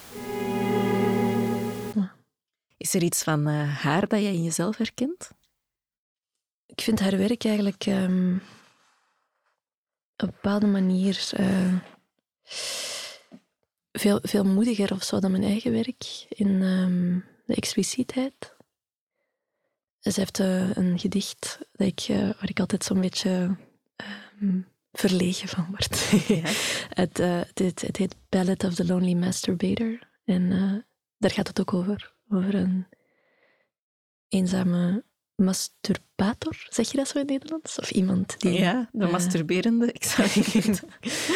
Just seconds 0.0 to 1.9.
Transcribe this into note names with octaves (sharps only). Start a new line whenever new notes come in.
A#2 G3 B3 G#4